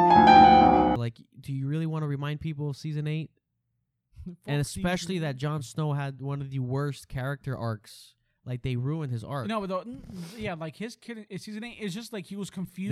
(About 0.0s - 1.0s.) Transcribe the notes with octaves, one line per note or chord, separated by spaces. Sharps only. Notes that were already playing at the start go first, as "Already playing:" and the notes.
Already playing: F3 A5
D2 G#5
G5
D2
F#5
B1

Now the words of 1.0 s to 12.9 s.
Like, do you really want to remind people of season eight? And especially that Jon Snow had one of the worst character arcs. Like they ruined his arc. No, but yeah, like his kid in season eight is just like he was confused.